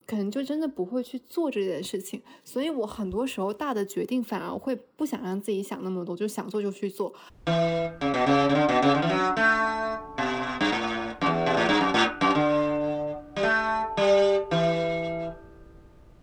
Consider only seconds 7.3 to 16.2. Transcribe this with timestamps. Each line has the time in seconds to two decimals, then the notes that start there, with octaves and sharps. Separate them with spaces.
7.47 E3
8.01 C#3
8.14 B2
8.26 C#3
8.49 C#3
8.55 D3
8.69 B2
8.82 C#3
8.95 D3
9.02 E3
9.09 F#3
9.37 A3
10.18 B2
10.61 G2
10.72 A2
11.21 F#2
11.26 E2
11.46 B2
11.57 A2
11.69 G2
11.81 F#2
11.94 A2
12.21 F#2
12.35 D3
13.36 G3
13.43 A3
13.97 G3
14.51 E3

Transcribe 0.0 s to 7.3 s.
可能就真的不会去做这件事情，所以我很多时候大的决定反而会不想让自己想那么多，就想做就去做。